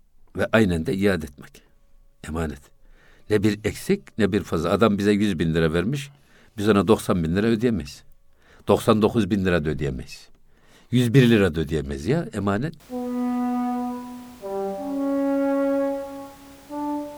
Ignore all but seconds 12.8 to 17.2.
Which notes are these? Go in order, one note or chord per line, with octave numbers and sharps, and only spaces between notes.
B3
G3
C#4
D4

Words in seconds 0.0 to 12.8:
ve aynen de iade etmek. Emanet. Ne bir eksik ne bir fazla. Adam bize 100 bin lira vermiş, biz ona 90 bin lira ödeyemeyiz. 99 bin lira da ödeyemeyiz. 101 lira da ödeyemeyiz ya emanet.